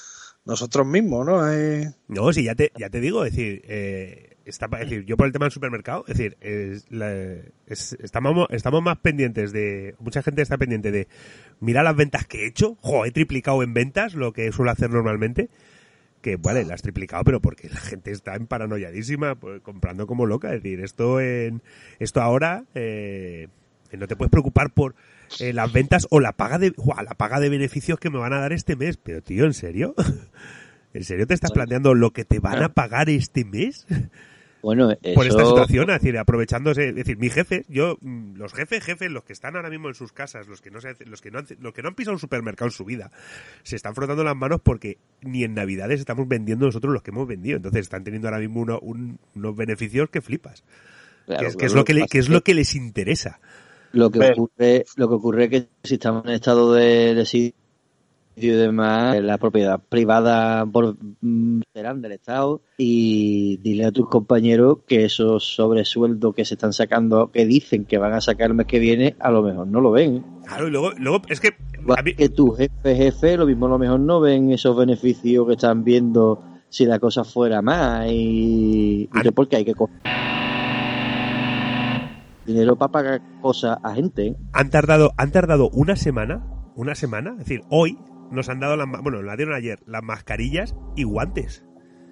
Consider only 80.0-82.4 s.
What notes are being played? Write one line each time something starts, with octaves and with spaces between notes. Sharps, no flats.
D2 B2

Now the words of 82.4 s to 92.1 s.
dinero para pagar cosas a gente. han tardado, han tardado una semana, una semana, es decir, hoy nos han dado las, ma- bueno, la dieron ayer, las mascarillas y guantes.